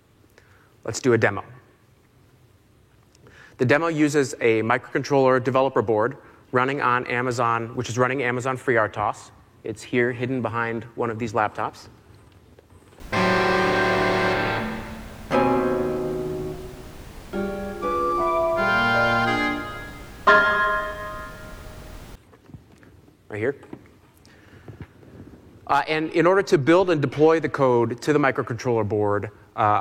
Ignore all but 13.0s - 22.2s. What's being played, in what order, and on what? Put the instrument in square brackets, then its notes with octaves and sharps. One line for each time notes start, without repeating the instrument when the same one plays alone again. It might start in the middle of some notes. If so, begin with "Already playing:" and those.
[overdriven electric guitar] A2 G3 [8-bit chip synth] F#3 C5
[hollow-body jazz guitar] D#2 B2 C4 G#5
[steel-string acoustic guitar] G3 C#5 G5 [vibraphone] F4 G#4
[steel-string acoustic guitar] C#4 B4 [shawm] D6
[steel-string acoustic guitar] E5 F#5 [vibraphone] B5
[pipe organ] A#2 G5 [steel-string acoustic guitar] G3 A4 [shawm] F4
[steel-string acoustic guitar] D5 D#5
[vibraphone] D4 [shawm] G#4
[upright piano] D#5 C6 F6 G#6 A6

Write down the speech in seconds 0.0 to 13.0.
Let's do a demo. The demo uses a microcontroller developer board running on Amazon, which is running Amazon FreeRTOS. It's here, hidden behind one of these laptops.